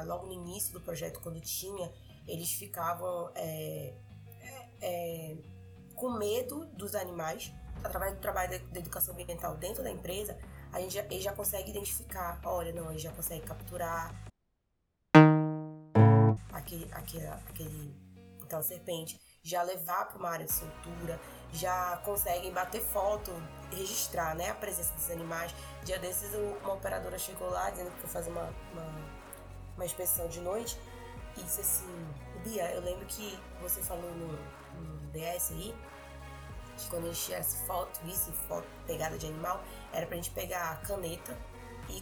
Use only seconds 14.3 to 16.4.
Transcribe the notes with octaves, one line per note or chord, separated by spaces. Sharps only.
D#3
A2 C#3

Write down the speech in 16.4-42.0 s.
aquele, aquele, aquele serpente já levar para uma área de soltura, já conseguem bater foto, registrar né, a presença dos animais. Dia desses, uma operadora chegou lá dizendo que foi fazer uma, uma, uma inspeção de noite e disse assim: Bia, eu lembro que você falou no, no DS aí que quando a gente tivesse foto, visse foto pegada de animal, era pra gente pegar a caneta e